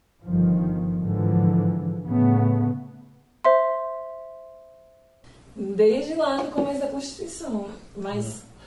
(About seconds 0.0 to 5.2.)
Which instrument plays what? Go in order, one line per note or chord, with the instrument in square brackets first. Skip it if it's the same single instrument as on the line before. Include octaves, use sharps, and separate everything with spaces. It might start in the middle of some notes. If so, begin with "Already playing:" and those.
[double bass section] G1 D#3 F3
G#2 D3 E3 F3
A2 C#3 A3 B3
[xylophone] C5 E5 C6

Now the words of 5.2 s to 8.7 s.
Desde lá no começo da Constituição. Mas